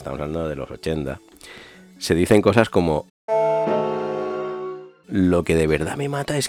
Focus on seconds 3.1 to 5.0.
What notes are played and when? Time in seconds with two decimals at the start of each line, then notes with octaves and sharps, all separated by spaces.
3.28 D#3 A3 C5 F6
3.67 G#2 A3 D#4 F#4